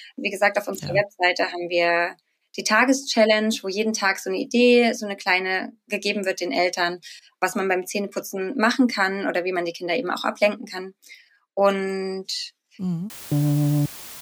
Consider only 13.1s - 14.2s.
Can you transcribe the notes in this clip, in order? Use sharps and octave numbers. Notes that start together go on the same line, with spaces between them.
D3